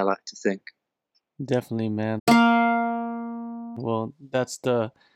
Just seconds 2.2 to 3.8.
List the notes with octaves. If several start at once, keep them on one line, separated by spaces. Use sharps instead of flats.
A#3 F5